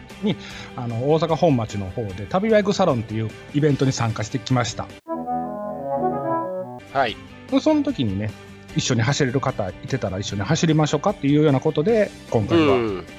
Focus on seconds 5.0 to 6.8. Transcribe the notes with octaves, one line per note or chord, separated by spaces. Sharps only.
E2 E4
E2 B3
G#3
E2
C#3
E2 C#4
F#4
C#3
G#4
B2 E4
F#3
B2